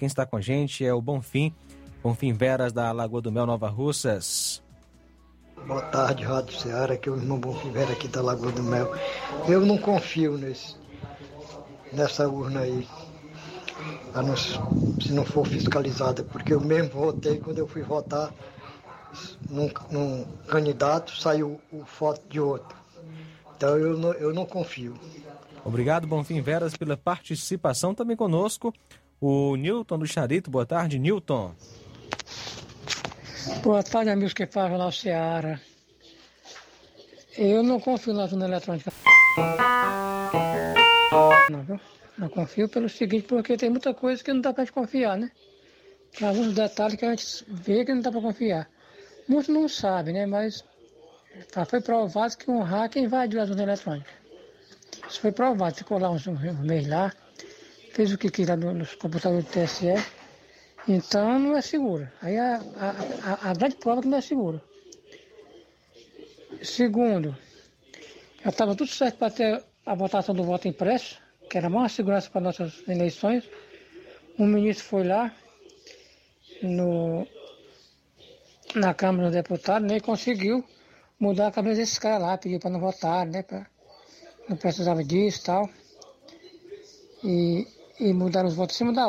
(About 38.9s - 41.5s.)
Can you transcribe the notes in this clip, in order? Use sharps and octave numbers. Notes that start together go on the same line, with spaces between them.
C6
E3
B3
G3
E3
E2
A#4
D#3
C#5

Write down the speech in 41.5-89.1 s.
não, viu? Não confio pelo seguinte, porque tem muita coisa que não dá pra gente confiar, né? Alguns detalhes que a gente vê que não dá para confiar. Muitos não sabem, né? Mas foi provado que um hacker invadiu a zona eletrônica. Isso foi provado, ficou lá uns, uns meses lá, fez o que quis lá nos computadores do TSE. Então não é seguro. Aí a, a, a, a grande prova é que não é seguro. Segundo, já estava tudo certo para ter a votação do voto impresso, que era a maior segurança para nossas eleições. Um ministro foi lá, no, na Câmara dos Deputados, né, conseguiu mudar a cabeça desses caras lá, pediu para não votar, né, pra, não precisava disso e tal. E, mudaram os votos em cima da